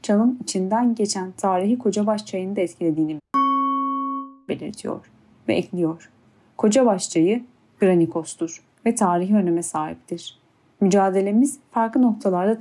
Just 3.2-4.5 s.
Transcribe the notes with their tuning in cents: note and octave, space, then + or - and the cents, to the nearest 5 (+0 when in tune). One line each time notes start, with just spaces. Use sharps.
C4 +45 C#6 +0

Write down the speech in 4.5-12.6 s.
belirtiyor ve ekliyor. Kocabaş çayı granikostur ve tarihi öneme sahiptir. Mücadelemiz farklı noktalarda